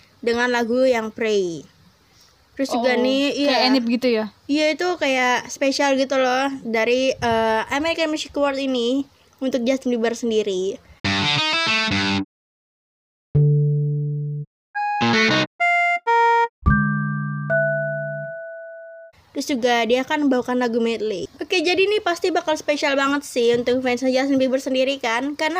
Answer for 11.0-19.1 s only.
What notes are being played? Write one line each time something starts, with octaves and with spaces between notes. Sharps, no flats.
G2
D3
D#4
E4
A3
G2
D3
G#5
A#2
A3 F#4
C2 D#4 F#4
F5
A#4
D3 G#3 D6 G6
E5 F#6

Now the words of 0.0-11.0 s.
dengan lagu yang Pray. Terus juga Oh, nih, kayak iya. Enip gitu ya Iya itu kayak spesial gitu loh dari eh, American Music Award ini untuk Justin Bieber sendiri.